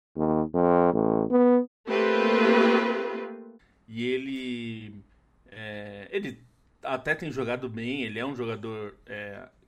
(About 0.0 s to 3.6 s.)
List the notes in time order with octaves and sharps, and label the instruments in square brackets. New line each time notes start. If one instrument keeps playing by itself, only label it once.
[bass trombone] D#2
F2
A1
B3
[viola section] A3 A#3 C4 F4 G4 B4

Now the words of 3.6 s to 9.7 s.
E ele, é, ele até tem jogado bem, ele é um jogador é,